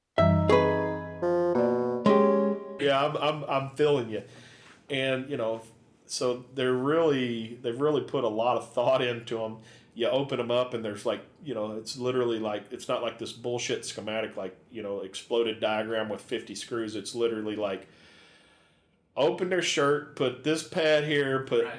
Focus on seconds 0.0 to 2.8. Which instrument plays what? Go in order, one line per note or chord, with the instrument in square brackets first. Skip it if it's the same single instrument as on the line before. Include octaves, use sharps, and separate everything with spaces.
[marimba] F#2 E3 G3 [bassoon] D#4 [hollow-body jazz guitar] E5
[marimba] C4 C#6 [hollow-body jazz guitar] G#4 B4
[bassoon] F3
[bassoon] B2 [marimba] A#3 D5
[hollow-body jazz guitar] G#3 G4 [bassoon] C#4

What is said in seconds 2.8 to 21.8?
yeah. I'm, I'm, I'm feeling you, and you know, so they're really they've really put a lot of thought into them. You open them up, and there's like you know, it's literally like it's not like this bullshit schematic like you know exploded diagram with 50 screws. It's literally like open their shirt, put this pad here, put Right.